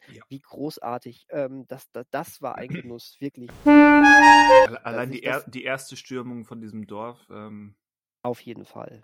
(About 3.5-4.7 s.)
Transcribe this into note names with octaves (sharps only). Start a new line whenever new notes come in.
D4
G#5
A#5
C5